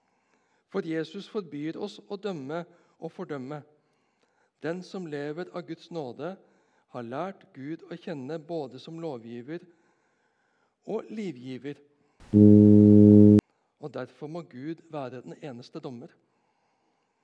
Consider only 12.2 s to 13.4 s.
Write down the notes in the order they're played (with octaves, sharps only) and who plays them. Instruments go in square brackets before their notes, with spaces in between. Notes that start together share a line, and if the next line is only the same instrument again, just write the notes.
[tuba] G#2